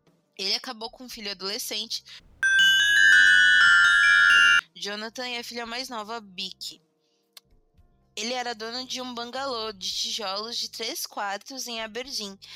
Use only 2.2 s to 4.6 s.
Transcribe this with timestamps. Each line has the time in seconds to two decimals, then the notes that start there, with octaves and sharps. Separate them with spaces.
2.43 G6
2.59 F#7
2.80 G#6
2.96 A6
3.12 F#6
3.27 F#6
3.61 F6
3.84 G#6
4.03 D7
4.30 F7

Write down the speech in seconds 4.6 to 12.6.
Jonathan, e a filha mais nova, Bicky. Ele era dono de um bangalô de tijolos de três quartos em Aberdeen